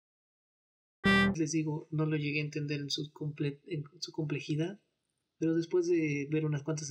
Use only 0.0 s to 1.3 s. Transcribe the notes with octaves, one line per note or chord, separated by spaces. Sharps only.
E1 D#2 G3 G4